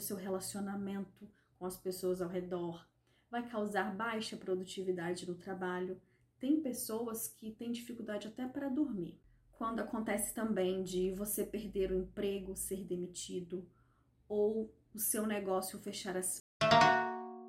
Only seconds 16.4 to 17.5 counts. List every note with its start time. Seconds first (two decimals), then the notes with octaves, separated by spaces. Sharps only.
16.61 A3
16.71 A#3
16.81 F#4